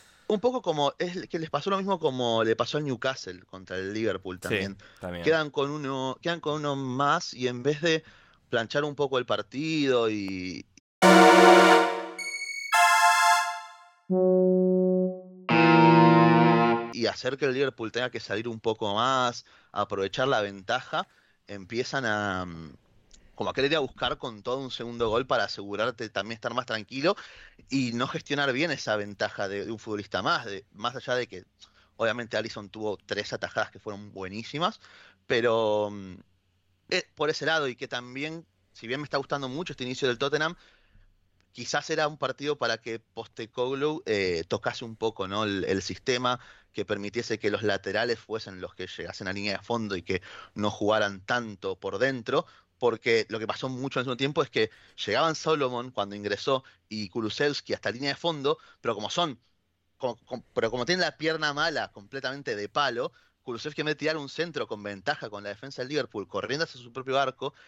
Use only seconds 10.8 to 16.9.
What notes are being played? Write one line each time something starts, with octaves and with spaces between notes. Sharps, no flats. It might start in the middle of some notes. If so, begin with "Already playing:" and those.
F#3 E4 F4 A#4 D5 F#5
C#7
F5 A5 C6 E6 G#6
F#3
A#2 E3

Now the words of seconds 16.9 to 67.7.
hacer que el Liverpool tenga que salir un poco más, aprovechar la ventaja, empiezan a como a querer ir a buscar con todo un segundo gol para asegurarte también estar más tranquilo y no gestionar bien esa ventaja de, de un futbolista más, de, más allá de que obviamente Allison tuvo tres atajadas que fueron buenísimas, pero eh, por ese lado y que también, si bien me está gustando mucho este inicio del Tottenham, quizás era un partido para que Postecoglou eh, tocase un poco ¿no? El, sistema, que permitiese que los laterales fuesen los que llegasen a línea de fondo y que no jugaran tanto por dentro, porque lo que pasó mucho en ese tiempo es que llegaban Solomon cuando ingresó y Kulusevski hasta línea de fondo, pero como son, pero como tienen la pierna mala completamente de palo, Kulusevski en vez de tirar un centro con ventaja con la defensa del Liverpool, corriendo hacia su propio arco,